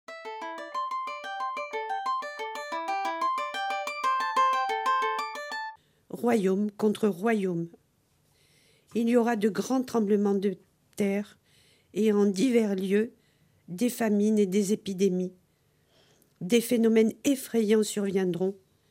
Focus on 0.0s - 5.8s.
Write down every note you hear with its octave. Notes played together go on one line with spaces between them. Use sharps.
E5
A4
E4
D5
C6
C6
D5
G5
C6
D5
A4
G5
C6
D5
A4
D5
E4
G4
E4
C6
D5
G5
D5
D6
C5
A5
C5
G5
A4
C5
A4
D6
D5
A5